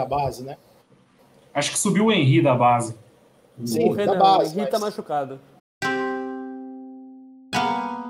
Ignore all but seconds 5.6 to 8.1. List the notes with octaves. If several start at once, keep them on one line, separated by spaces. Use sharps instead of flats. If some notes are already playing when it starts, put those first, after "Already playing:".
C4 G4
A#3 B3 G#5